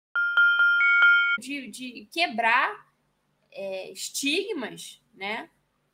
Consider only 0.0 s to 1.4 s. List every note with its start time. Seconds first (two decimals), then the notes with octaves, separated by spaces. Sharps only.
0.15 F6
0.37 F6
0.59 F6
0.80 C#7
1.02 F6